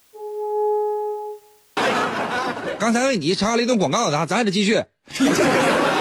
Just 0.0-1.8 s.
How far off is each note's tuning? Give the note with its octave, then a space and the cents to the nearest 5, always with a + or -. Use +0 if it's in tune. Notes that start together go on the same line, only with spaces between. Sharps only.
G#4 +25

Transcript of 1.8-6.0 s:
刚才为你插了一段广告，咱咱还得继续，